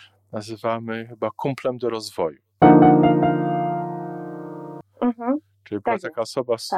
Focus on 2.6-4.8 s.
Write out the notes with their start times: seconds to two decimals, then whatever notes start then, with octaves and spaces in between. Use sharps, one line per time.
2.62 D3 F3 A#3 D#4 F#5
2.82 F#5
3.03 F5
3.23 F5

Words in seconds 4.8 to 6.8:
Mhm. Czyli była tak taka osoba, z tak.